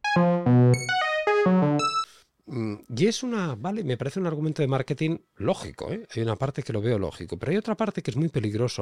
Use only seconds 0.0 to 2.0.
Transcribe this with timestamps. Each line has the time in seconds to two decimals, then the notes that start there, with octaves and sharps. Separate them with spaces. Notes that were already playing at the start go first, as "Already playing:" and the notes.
0.04 G#5
0.16 F3
0.46 B2
0.74 C#7
0.89 F#5
1.01 D#5
1.27 G#4
1.46 F#3
1.62 D3
1.79 E6